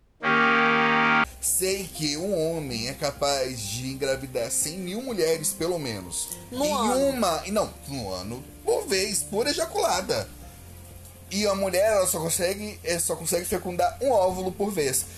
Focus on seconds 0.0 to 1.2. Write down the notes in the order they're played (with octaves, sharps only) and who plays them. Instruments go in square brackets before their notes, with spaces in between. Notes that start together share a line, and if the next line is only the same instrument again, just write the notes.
[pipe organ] D#3 A#3 C#4 G4